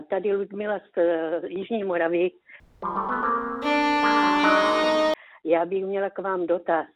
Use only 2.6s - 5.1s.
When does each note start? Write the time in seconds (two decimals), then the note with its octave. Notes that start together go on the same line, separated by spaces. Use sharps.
2.82 F3 G3
2.96 G3 A3
3.09 A3 B3
3.23 A#3 C4
3.63 D4
4.03 G#3 A#3
4.23 F#3 G#3
4.43 F#3 G#3 D#4
4.63 G#3 A#3
4.83 A3 B3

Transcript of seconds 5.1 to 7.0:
Já bych měla k vám dotaz.